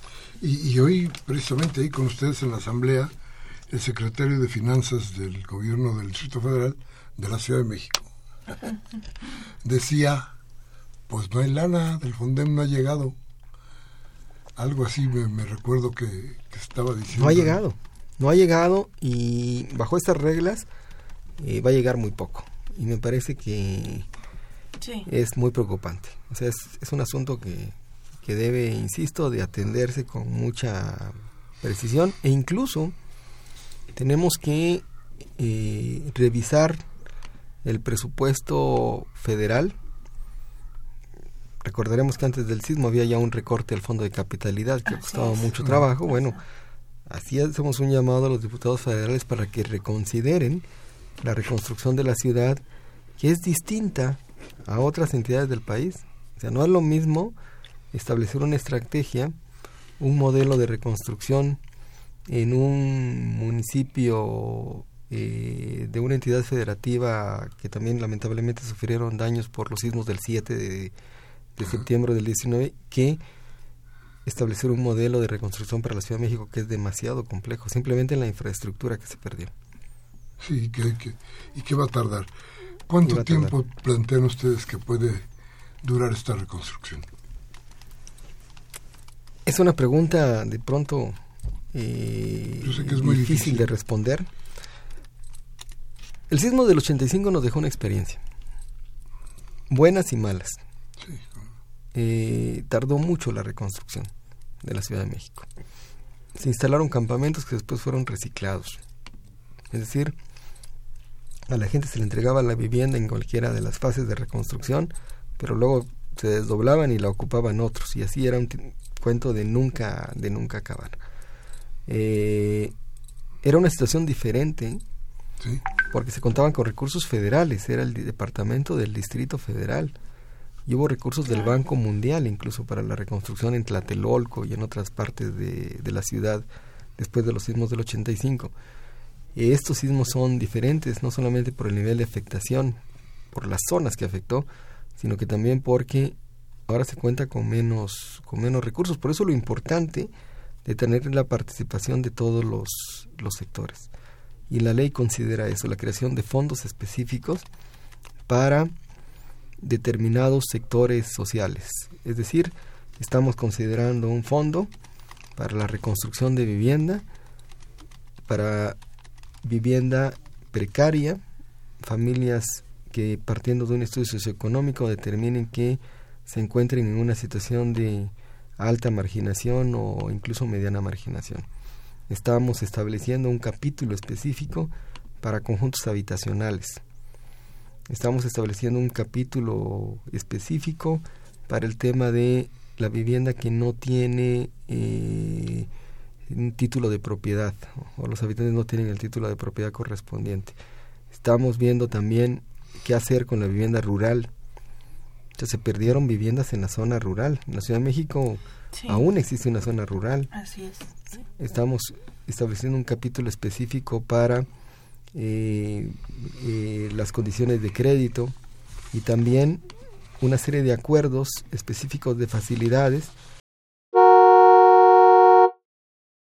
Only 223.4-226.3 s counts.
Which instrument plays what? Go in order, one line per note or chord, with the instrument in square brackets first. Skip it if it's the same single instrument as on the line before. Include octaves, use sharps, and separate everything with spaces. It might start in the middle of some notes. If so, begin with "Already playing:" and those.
[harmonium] F#4 A#4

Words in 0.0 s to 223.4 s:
Y, y, hoy, precisamente ahí con ustedes en la Asamblea, el secretario de Finanzas del gobierno del Distrito Federal de la Ciudad de México. Decía, pues no hay lana, del Fondem no ha llegado. Algo así me, recuerdo que, estaba diciendo. No ha llegado, no ha llegado y bajo estas reglas eh, va a llegar muy poco. Y me parece que es muy preocupante. O sea, es, un asunto que, que debe, insisto, de atenderse con mucha precisión e incluso tenemos que eh, revisar el presupuesto federal. Recordaremos que antes del sismo había ya un recorte al fondo de capitalidad que costaba mucho trabajo. Bueno, así hacemos un llamado a los diputados federales para que reconsideren la reconstrucción de la ciudad, que es distinta a otras entidades del país. O sea, no es lo mismo establecer una estrategia, un modelo de reconstrucción en un municipio eh, de una entidad federativa que también lamentablemente sufrieron daños por los sismos del 7 de, septiembre del 19, que establecer un modelo de reconstrucción para la Ciudad de México que es demasiado complejo, simplemente en la infraestructura que se perdió. Sí, que, que, y que va a tardar. ¿Cuánto tiempo plantean ustedes que puede durar esta reconstrucción? Es una pregunta de pronto eh, que es muy difícil, de responder. El sismo del 85 nos dejó una experiencia, buenas y malas. Eh, tardó mucho la reconstrucción de la Ciudad de México. Se instalaron campamentos que después fueron reciclados. Es decir, a la gente se le entregaba la vivienda en cualquiera de las fases de reconstrucción, pero luego se desdoblaban y la ocupaban otros y así era un cuento de nunca de nunca acabar. Eh, era una situación diferente porque se contaban con recursos federales, era el departamento del Distrito Federal y hubo recursos del Banco Mundial incluso para la reconstrucción en Tlatelolco y en otras partes de, de la ciudad después de los sismos del 85. Estos sismos son diferentes no solamente por el nivel de afectación, por las zonas que afectó, sino que también porque ahora se cuenta con menos, con menos recursos. Por eso lo importante de tener la participación de todos los, los sectores. Y la ley considera eso, la creación de fondos específicos para determinados sectores sociales. Es decir, estamos considerando un fondo para la reconstrucción de vivienda, para vivienda precaria, familias que partiendo de un estudio socioeconómico determinen que se encuentren en una situación de alta marginación o incluso mediana marginación. Estamos estableciendo un capítulo específico para conjuntos habitacionales. Estamos estableciendo un capítulo específico para el tema de la vivienda que no tiene eh, un título de propiedad o los habitantes no tienen el título de propiedad correspondiente. Estamos viendo también qué hacer con la vivienda rural. Ya se perdieron viviendas en la zona rural. En la Ciudad de México aún existe una zona rural. Así es. Estamos estableciendo un capítulo específico para eh, eh, las condiciones de crédito y también una serie de acuerdos específicos de facilidades